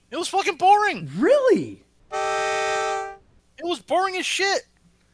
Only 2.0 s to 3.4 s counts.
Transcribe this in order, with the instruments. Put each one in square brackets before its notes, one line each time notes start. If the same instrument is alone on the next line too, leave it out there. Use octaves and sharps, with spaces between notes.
[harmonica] G4 A4 D#5